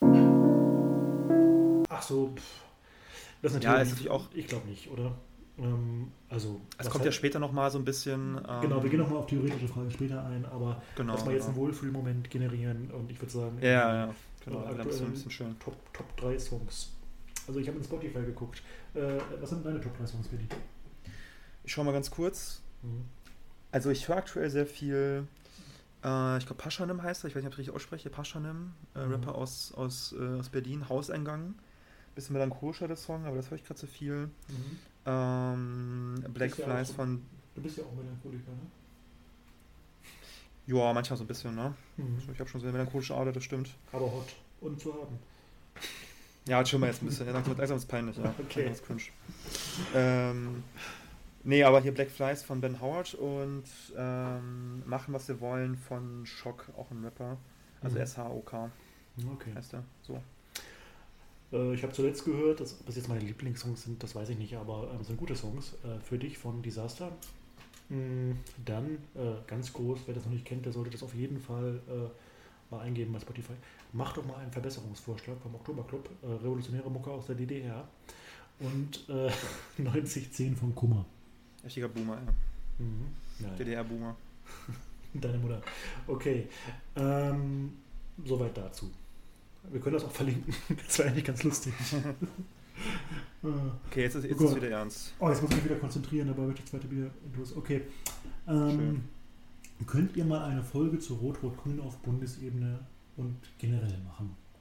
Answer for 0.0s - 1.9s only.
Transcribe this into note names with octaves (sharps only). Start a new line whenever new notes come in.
C#3 F3 A#3 C#4 D#4
D4
E4